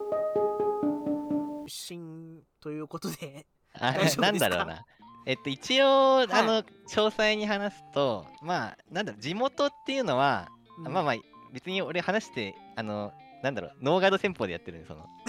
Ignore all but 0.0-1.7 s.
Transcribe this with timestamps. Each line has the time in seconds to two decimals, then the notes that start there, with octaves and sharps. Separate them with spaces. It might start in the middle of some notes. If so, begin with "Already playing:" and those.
Already playing: G#4
0.12 D#5
0.36 G#4
0.60 G#4
0.83 D4
1.06 D4
1.30 D4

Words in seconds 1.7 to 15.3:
出身ということで、なんだろうな。えっと、一応、いあの、詳細に話すと、まあ、なんだろう、地元っていうのは、うん。まあまあ、別に俺話して、あの、なんだろう、ノーガード戦法でやってるんで、その、